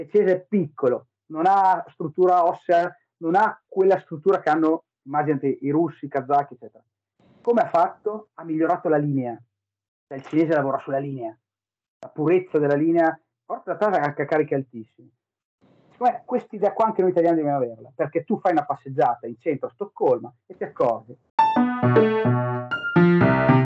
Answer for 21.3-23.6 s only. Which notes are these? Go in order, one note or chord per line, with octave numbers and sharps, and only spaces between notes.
A5
B3
B2
A3
B2
F6
F3
C2
C3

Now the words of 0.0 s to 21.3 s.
il cinese è piccolo non ha struttura ossea, non ha quella struttura che hanno, immaginate, i russi, i kazaki, eccetera. Come ha fatto? Ha migliorato la linea. Cioè, il cinese lavora sulla linea, la purezza della linea, porta la tasa anche a cariche altissime. Questa idea qua anche noi italiani dobbiamo averla, perché tu fai una passeggiata in centro a Stoccolma e ti accorgi